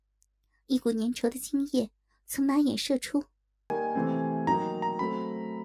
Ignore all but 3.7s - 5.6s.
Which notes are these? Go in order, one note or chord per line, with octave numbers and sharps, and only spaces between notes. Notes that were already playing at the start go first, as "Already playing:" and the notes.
Already playing: D#3 G3 A#3 D#4 G#5
C3 E3 A3 C4
D#3 F#3 A#3 D#4 A#5
A#5
F#3 A3 C4 B5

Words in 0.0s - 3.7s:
一股粘稠的精液从马眼射出，